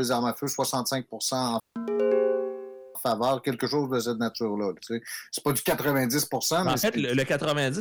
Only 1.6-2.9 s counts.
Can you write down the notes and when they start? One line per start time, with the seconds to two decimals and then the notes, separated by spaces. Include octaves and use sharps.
1.76 A#3
1.88 G#4
2.00 C5
2.12 G4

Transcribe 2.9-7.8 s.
faveur, quelque chose de cette nature-là. C'est pas du 90% En fait, le, le 90,